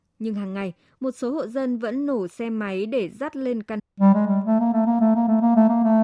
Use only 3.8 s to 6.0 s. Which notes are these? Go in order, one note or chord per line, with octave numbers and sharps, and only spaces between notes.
G3
G#3
G3
A3
A#3
A3
A#3
A3
A#3
A3
A#3
A3
A#3
A3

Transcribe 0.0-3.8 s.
nhưng hàng ngày một số hộ dân vẫn nổ xe máy để dắt lên căn